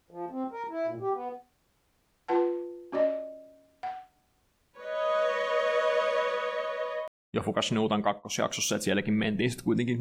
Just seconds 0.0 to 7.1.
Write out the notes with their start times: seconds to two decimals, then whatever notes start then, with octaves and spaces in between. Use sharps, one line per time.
0.11 F3
0.30 C4
0.52 A#4
0.70 E4
0.87 A#2
1.00 G4
1.13 B3
2.28 F4 B4 F#5 A5
2.92 C#4 F#4 D5 D#5
3.83 F#5
4.78 B4 C#5 D#5